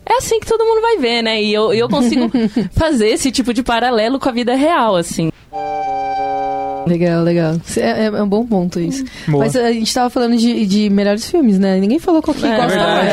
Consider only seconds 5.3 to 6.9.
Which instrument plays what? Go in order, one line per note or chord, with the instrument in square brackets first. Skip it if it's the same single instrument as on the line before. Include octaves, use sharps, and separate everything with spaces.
[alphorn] D3 [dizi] G5
[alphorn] C#3
C#3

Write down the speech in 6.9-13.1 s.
Legal, legal. É, é um bom ponto isso. Boa. Mas a gente tava falando de, de melhores filmes, né? Ninguém falou qual que É gosta mais.